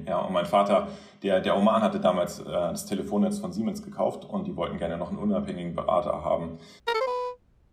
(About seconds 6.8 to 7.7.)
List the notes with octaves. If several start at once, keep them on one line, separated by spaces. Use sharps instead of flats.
A#4
A4
C5
B4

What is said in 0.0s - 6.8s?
Ja, und mein Vater, der, der Oman hatte damals äh, das Telefonnetz von Siemens gekauft und die wollten gerne noch einen unabhängigen Berater haben,